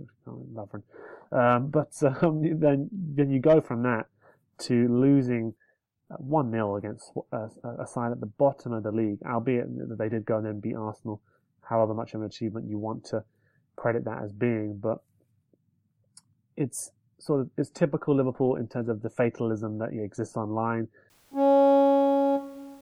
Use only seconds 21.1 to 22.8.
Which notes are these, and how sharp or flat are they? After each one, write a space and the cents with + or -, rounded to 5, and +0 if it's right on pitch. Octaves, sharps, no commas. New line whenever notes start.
C#4 +0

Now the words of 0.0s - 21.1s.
Lovren. Um, but um, then then you go from that to losing 1-0 against a, a side at the bottom of the league, albeit they did go and then beat Arsenal. However much of an achievement you want to credit that as being, but it's sort of it's typical Liverpool in terms of the fatalism that exists online.